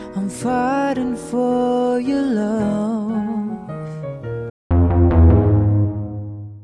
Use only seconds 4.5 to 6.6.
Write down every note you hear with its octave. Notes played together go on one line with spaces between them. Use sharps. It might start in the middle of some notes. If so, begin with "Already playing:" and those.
F2
F2
E2
G#2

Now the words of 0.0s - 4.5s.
I'm fighting for your love.